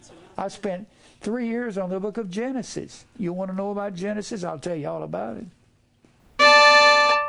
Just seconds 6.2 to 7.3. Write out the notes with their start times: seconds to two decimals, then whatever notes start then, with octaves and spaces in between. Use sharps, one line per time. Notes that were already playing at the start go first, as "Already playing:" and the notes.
6.39 D5 A5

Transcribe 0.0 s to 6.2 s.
I spent three years on the book of Genesis. You want to know about Genesis? I'll tell you all about it.